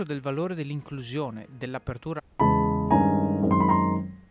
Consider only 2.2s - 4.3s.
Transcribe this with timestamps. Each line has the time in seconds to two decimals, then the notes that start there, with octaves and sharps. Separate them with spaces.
2.40 E2 C#3 E3 G#3 A5 B5
2.91 G2 D#3 G#3 C#4 G#5 A#5
3.42 F#2 D#3 G#3 C4
3.51 C6
3.60 B5
3.69 A#5 C6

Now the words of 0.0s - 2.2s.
del valore dell'inclusione, dell'apertura